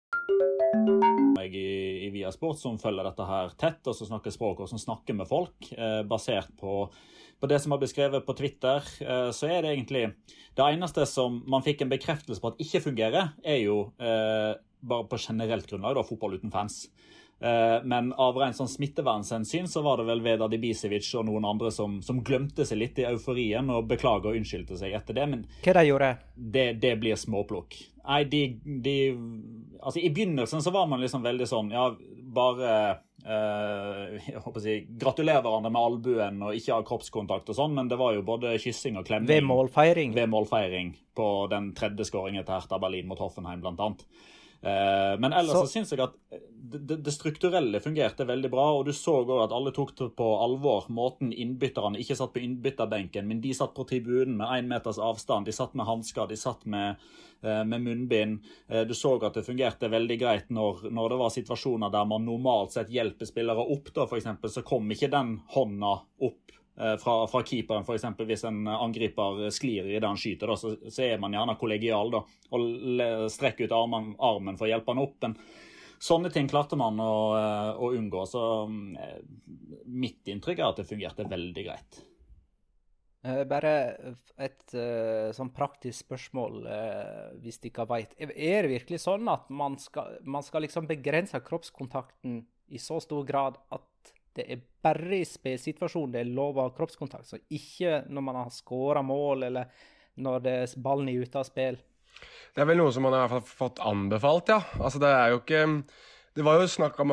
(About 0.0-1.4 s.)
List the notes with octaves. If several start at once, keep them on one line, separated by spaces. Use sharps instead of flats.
F6
G4
C#5
E5
A3
G4
A#5
C#4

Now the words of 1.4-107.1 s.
meg i, i Viasport, som følger dette her tett, og som snakker språk og som snakker med folk, basert på, på det som har blitt skrevet på Twitter, så er det egentlig Det eneste som man fikk en bekreftelse på at ikke fungerer, er jo bare på generelt grunnlag, da, fotball uten fans. Eh, men av rent sånn smittevernhensyn så var det vel Vedar Dibisevic og noen andre som, som, glemte seg litt i euforien og beklager og unnskyldte seg etter det. Men Hva de gjorde det? Det blir småplukk. Nei, de, de, Altså, i begynnelsen så var man liksom veldig sånn Ja, bare eh, jeg håper å si, Gratulerer hverandre med albuen og ikke ha kroppskontakt og sånn, men det var jo både kyssing og klemming. Ved målfeiring. Ved målfeiring på den tredje skåringen til Hertha Berlin mot Hoffenheim, blant annet. Eh, men ellers så, så syns jeg at det, det, strukturelle fungerte veldig bra. Og du så òg at alle tok på alvor måten innbytterne ikke satt på innbytterbenken, men de satt på tribunen med én meters avstand. De satt med hansker, de satt med, eh, med, munnbind. Eh, du så at det fungerte veldig greit når, når, det var situasjoner der man normalt sett hjelper spillere opp, da f.eks., så kom ikke den hånda opp fra, fra keeperen, f.eks. hvis en angriper sklir i det han skyter, da, så, så, er man gjerne kollegial da, og strekker ut armen, armen for å hjelpe han opp. Men sånne ting klarte man å, eh, å unngå. Så eh, mitt inntrykk er at det fungerte veldig greit. Bare et sånn praktisk spørsmål, hvis de ikke veit. Er det virkelig sånn at man skal, man skal liksom begrense kroppskontakten i så stor grad at det er bare i spillsituasjonen det er lov ha kroppskontakt, så ikke når man har skåra mål, eller når det, ballen er ute av spill. Det er vel noe som man har fått anbefalt, ja. Altså, det er jo ikke det var jo snakk om